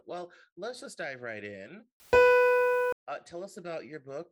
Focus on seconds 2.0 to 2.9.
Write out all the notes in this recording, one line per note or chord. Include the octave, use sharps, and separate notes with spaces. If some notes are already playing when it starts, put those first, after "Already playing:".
B4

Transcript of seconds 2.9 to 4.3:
Uh, tell us about your book.